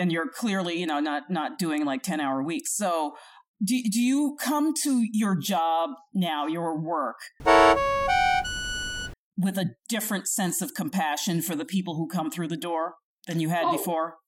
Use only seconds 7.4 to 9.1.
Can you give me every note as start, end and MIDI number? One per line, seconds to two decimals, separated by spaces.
7.47 7.72 64
7.47 7.72 69
7.47 7.72 70
7.47 7.72 73
7.47 7.72 78
7.47 7.72 82
7.76 8.06 73
8.08 8.39 78
8.08 8.39 79
8.44 9.05 90